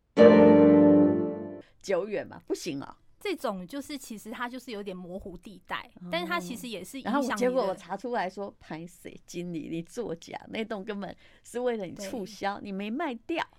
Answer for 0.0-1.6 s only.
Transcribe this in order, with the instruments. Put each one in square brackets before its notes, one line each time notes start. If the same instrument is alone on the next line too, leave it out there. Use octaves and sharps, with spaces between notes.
[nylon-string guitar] G2 F3 A3 D4 A#4 D5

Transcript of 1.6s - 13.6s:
久远嘛？不行啊、喔，这种就是其实它就是有点模糊地带，哦、但是它其实也是影响。结果我查出来说，拍谁经理你作假，那栋根本是为了你促销，你没卖掉。